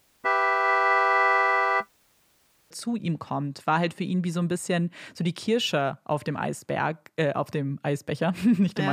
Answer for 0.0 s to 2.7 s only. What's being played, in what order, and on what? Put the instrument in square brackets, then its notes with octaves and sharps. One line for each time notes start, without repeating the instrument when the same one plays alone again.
[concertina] G4 B4 E5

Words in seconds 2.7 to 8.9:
zu ihm kommt, war halt für ihn wie so ein bisschen so die Kirsche auf dem Eisberg, äh, auf dem Eisbecher, nicht dem ja.